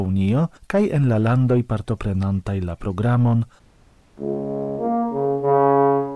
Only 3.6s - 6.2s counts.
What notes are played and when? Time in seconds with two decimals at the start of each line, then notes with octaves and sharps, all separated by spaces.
4.19 C#2
4.79 A#3
5.11 C#3
5.42 C#3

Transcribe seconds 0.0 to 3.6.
Unio kai en la landoi partoprenantai la programon